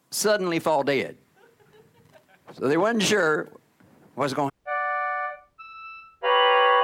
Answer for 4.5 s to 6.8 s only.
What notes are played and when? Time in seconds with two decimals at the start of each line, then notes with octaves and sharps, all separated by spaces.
4.67 D5 F#5
5.59 E6
6.23 G4 B4 C#5 F5 A#5 B5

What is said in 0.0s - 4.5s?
suddenly fall dead. So they wasn't sure what's going